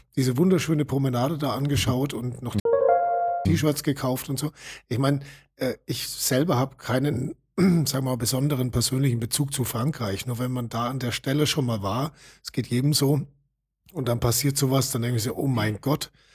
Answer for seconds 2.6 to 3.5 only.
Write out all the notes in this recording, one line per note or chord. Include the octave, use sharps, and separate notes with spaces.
A#4
C#5
C5
F5